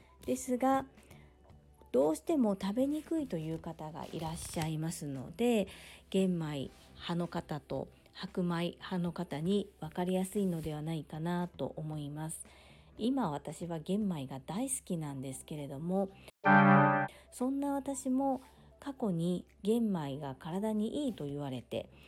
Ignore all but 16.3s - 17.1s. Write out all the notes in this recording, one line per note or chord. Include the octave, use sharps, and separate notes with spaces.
C#3 G3 D4 G5